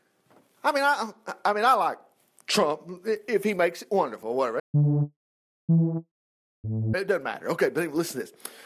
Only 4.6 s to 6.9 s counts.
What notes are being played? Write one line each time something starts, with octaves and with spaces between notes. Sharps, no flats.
D3
E3
A2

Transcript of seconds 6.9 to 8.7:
It doesn't matter. Okay, but listen to this.